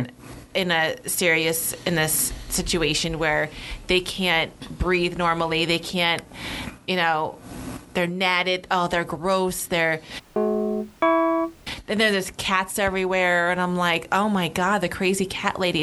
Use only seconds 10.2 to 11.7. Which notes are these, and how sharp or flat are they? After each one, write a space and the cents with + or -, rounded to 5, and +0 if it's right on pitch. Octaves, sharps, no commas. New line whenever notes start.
G#3 +40 F#4 +0
E4 +0 C#6 +35